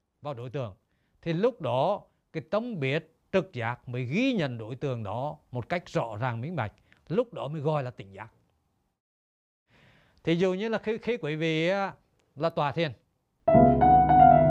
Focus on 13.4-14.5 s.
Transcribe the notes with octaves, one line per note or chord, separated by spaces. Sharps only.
E5
C#2 B2 G#3 B3 F5
F#5
F#5
F5
E5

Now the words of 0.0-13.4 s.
vào đối tượng thì lúc đó cái tâm biết trực giác mới ghi nhận đối tượng đó một cách rõ ràng minh bạch. Lúc đó mới gọi là tỉnh giác thì dù như là khi, khi quý vị là tòa thiền.